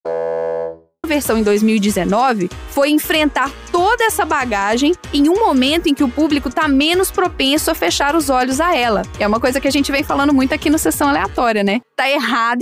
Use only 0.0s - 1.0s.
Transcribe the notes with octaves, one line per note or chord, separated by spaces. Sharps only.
E2